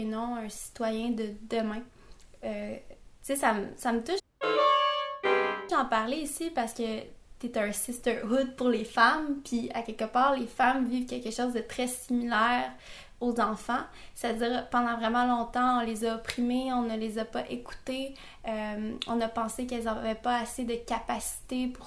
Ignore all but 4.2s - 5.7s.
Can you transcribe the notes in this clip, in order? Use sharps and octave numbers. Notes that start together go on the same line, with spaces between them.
E3 D#4 A4 C5 C#5 F5
C#5 D5
G2 G#3 B3 C4 G4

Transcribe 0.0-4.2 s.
non un citoyen de demain. Tu sais, ça, ça me touche